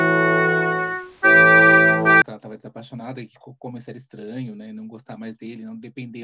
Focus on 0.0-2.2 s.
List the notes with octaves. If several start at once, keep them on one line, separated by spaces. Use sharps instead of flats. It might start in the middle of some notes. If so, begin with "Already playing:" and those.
Already playing: A2 E3 F#4
A2 E3 G4
G4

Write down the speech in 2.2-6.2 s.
que ela estava desapaixonada e que como isso era estranho, né, não gostar mais dele, não depender